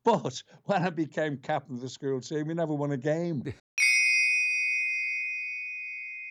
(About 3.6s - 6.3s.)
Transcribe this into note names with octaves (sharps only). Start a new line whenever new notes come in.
C7 C#7 D#7